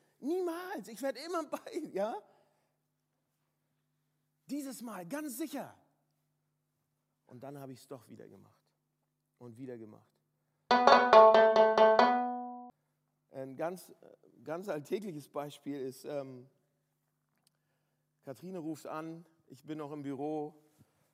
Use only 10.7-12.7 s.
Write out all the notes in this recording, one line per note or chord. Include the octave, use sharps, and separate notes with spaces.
B3
C#4
B3
A3
A3
A3
A3
B3